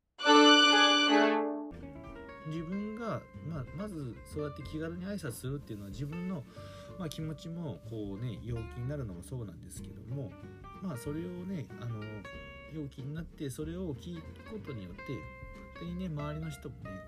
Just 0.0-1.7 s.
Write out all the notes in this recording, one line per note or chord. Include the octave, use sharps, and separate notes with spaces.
D4 A4 D6 F#6
D4 G#4
A3 D4 G#4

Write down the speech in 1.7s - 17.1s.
うん、自分が、まあ、まずそうやって気軽に挨拶するっていうのは自分の、まあ、気持ちもこうね陽気になるのもそうなんですけどもまあそれをねあの陽気になってそれを聞くことによって勝手にね周りの人もね